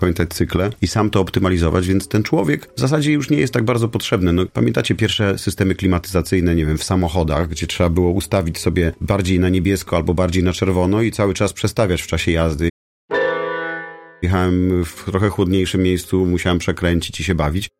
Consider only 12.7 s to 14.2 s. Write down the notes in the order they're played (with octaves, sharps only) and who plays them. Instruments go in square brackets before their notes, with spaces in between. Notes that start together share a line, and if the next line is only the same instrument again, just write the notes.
[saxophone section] E3 [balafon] G#4 C5 [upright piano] A#4 B5 A6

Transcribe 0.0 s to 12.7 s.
pamiętać cykle i sam to optymalizować, więc ten człowiek w zasadzie już nie jest tak bardzo potrzebny. No, pamiętacie pierwsze systemy klimatyzacyjne, nie wiem, w samochodach, gdzie trzeba było ustawić sobie bardziej na niebiesko albo bardziej na czerwono i cały czas przestawiać w czasie jazdy.